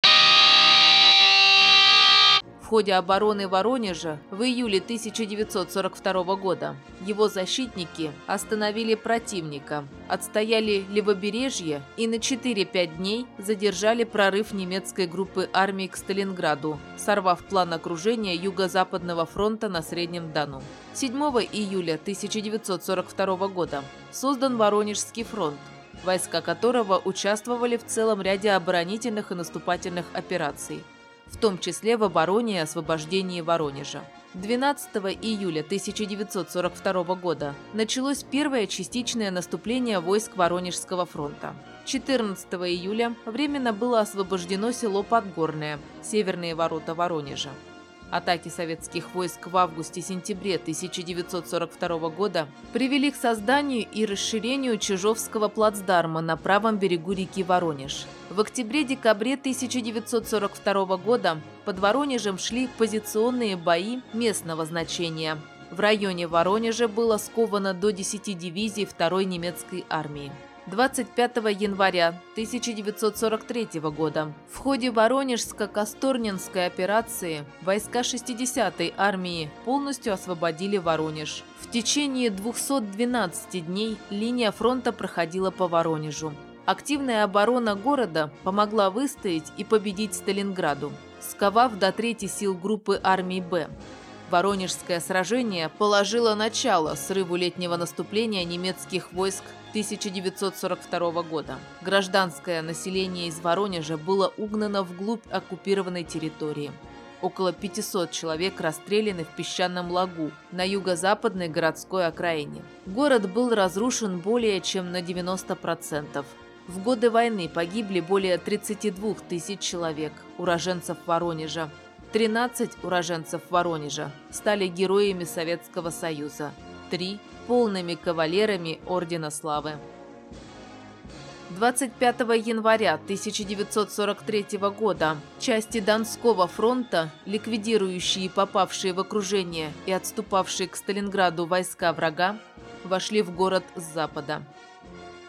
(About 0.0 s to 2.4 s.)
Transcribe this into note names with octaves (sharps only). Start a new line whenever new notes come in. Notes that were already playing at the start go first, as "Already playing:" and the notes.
G4 D#5